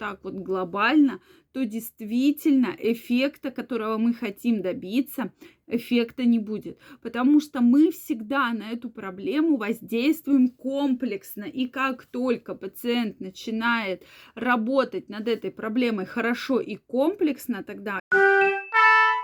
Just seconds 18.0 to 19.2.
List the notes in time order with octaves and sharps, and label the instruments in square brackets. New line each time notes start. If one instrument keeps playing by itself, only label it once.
[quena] G4 [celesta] F#6
[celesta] E7
[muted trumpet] A4 [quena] B5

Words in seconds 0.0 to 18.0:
так вот глобально, то действительно эффекта, которого мы хотим добиться, эффекта не будет. Потому что мы всегда на эту проблему воздействуем комплексно. И как только пациент начинает работать над этой проблемой хорошо и комплексно, тогда